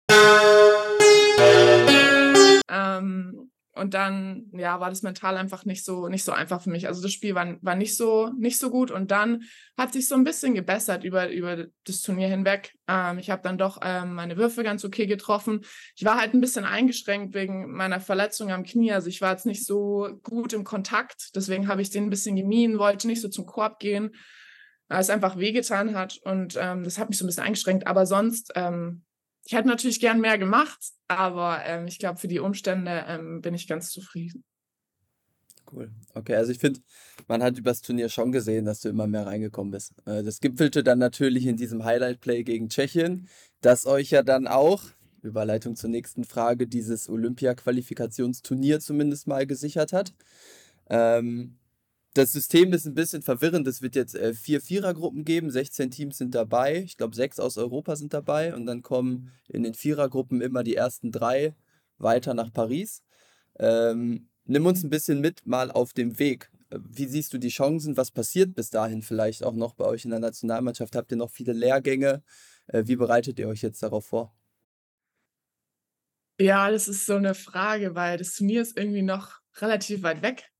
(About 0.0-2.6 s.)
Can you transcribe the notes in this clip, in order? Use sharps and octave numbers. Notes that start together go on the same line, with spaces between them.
G#3
G#4
A#2
C#4
G4